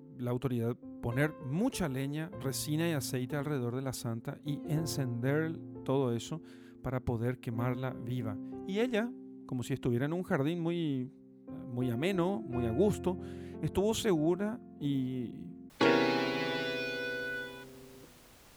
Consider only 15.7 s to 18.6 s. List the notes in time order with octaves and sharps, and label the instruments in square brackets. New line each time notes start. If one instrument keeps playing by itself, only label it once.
[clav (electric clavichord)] C3 C#4 [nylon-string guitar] B3 E4 [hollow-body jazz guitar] G#4 A#4 [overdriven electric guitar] B4 G#5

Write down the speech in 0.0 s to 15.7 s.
la autoridad poner mucha leña, resina y aceite alrededor de la santa y encender todo eso para poder quemarla viva. Y ella como si estuviera en un jardín muy, muy ameno, muy a gusto. Estuvo segura y,